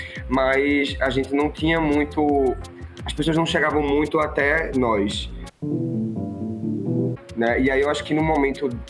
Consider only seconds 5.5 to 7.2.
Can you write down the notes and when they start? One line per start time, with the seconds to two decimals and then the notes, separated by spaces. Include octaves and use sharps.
5.62 D3
5.70 B2 E3
5.93 A2
6.16 G2
6.40 A2
6.62 A2 D3
6.78 G3
6.85 B2 E3
6.98 G3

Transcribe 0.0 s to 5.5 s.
mas a gente não tinha muito. As pessoas não chegavam muito até nós.